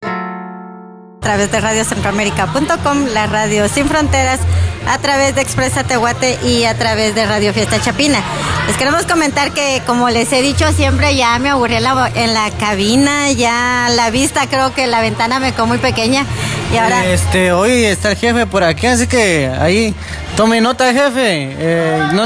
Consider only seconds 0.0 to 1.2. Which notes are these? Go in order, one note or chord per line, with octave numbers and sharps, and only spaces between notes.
F#3 A3 F4 A4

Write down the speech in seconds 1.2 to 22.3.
través de radiocentroamérica.com, la radio sin fronteras, a través de Expresa Tehuate y a través de Radio Fiesta Chapina. Les queremos comentar que, como les he dicho siempre, ya me aburrí en la, en la cabina, ya la vista, creo que la ventana me quedó muy pequeña y ahora... Este, hoy está el jefe por aquí, así que ahí tome nota, jefe. Eh, no